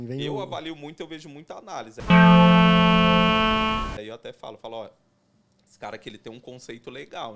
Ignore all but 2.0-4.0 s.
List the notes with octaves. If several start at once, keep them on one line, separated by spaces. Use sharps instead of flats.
F3 A3